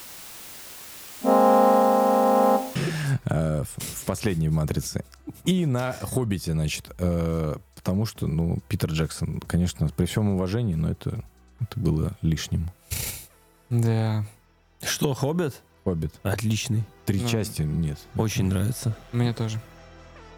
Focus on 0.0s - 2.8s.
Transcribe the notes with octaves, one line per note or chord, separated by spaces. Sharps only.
G#3 A#3 C4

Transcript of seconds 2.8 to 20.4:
э, в в последней «Матрице». И на «Хоббите», значит, э, потому что, ну, Питер Джексон, конечно, при всем уважении, но это, это было лишним. Да, Что, Хоббит? «Хоббит». Отличный. Три Ну. части нет. Очень нравится. мне тоже.